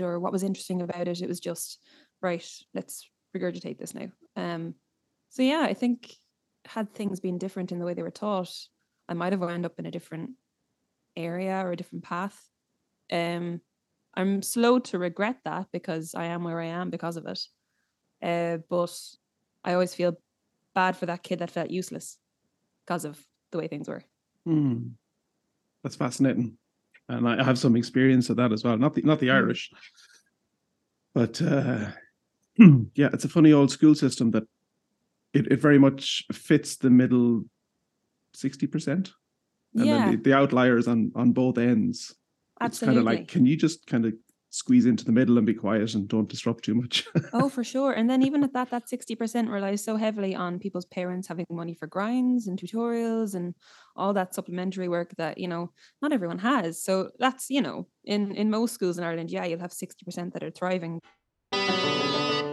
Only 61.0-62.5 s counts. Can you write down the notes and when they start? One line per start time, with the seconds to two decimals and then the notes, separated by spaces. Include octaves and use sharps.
61.52 G3 B3 G4
61.67 F#3 F#4
61.83 D3 D4
61.98 C#3 C#4
62.14 D3 D4
62.29 D3 D4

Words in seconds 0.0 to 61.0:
or what was interesting about it. It was just right. Let's regurgitate this now. Um, so yeah, I think had things been different in the way they were taught, I might have wound up in a different area or a different path. Um, I'm slow to regret that because I am where I am because of it. Uh, but I always feel bad for that kid that felt useless because of the way things were. Hmm. That's fascinating, and I have some experience of that as well. Not the not the Mm. Irish, but uh, yeah, it's a funny old school system that it, it very much fits the middle sixty percent, and yeah, then the, the outliers on on both ends. Absolutely. It's kind of like, can you just kind of squeeze into the middle and be quiet and don't disrupt too much? oh, for sure. And then even at that, that 60% relies so heavily on people's parents having money for grinds and tutorials and all that supplementary work that, you know, not everyone has. So that's, you know, in, in most schools in Ireland, yeah, you'll have 60% that are thriving,